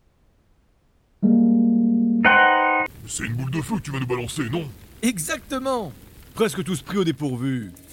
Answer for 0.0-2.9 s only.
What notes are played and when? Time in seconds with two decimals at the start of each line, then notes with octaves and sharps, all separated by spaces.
1.23 G3 G#3 A#3
2.25 D#4 B4 C5 F#5 G5 C6